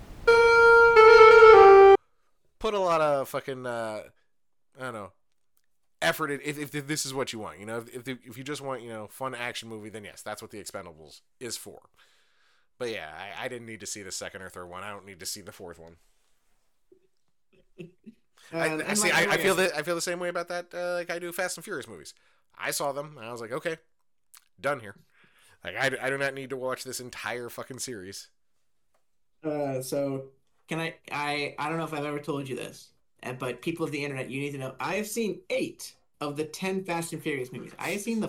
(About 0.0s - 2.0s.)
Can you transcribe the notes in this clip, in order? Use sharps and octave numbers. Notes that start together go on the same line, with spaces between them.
A#4
A4
A#4
A4
A#4
A4
G4